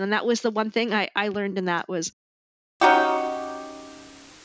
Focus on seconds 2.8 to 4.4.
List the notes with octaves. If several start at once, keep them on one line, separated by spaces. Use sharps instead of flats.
C#4 D#4 F#4 G4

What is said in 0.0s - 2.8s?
And that was the one thing I, I learned in that was,